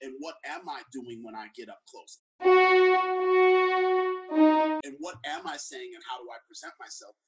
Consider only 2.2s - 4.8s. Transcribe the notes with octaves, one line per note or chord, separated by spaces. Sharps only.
F#4
F#4
D#4